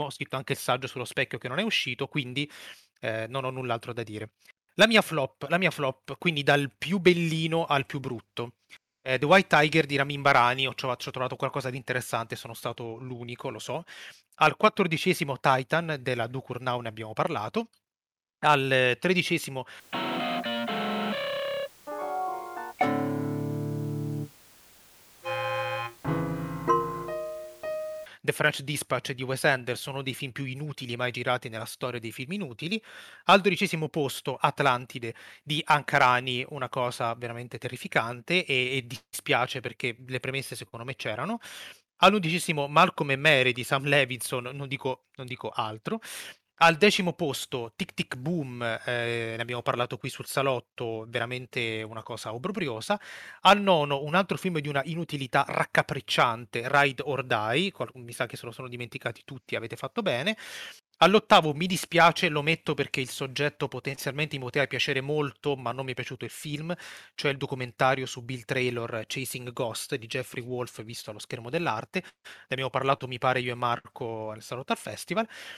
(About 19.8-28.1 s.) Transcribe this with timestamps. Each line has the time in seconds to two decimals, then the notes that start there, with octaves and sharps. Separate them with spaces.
19.94 G2 C#3 F#3 B3 E4 A#5
20.20 F#3 B3 D#5 F5
20.45 A#3 D5
20.68 F#3 G#3 A4 F5
21.12 C#5 D5
21.87 D4 G#4
21.98 F#3 F5 C#6
22.27 F4 A#4
22.42 F5
22.56 A#3 F#5 A5
22.81 A2 D3 C4 C#5 D5 F#5
25.25 A#2 C5 G#5 C6
26.05 G#1 C#3 E3
26.68 F4 A#4 C6
27.08 D#5
27.63 D#5